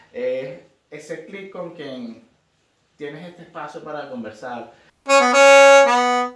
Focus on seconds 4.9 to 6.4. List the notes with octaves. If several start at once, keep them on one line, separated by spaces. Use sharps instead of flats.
C#4
B3
C#4
B3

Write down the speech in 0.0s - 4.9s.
es ese clic con quien tienes este espacio para conversar,